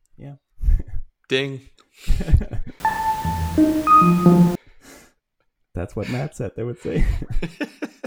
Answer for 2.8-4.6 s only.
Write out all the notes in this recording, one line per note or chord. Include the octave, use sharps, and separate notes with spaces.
A5
E2
D#4
D#6
F3
F3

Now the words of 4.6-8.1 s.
That's what Matt said. They would say.